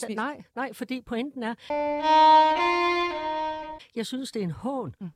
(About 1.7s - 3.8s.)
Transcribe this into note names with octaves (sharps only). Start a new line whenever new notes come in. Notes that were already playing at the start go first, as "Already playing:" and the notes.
Already playing: D4
D#4
F4
D#4